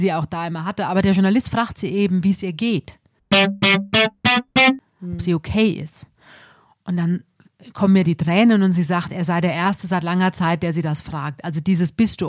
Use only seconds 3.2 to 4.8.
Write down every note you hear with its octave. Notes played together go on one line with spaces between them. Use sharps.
G3
G3
A3
B3
C4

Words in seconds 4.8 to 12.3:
mhm. ob sie okay ist. Und dann kommen mir die Tränen und sie sagt, er sei der Erste seit langer Zeit, der sie das fragt. Also dieses Bist du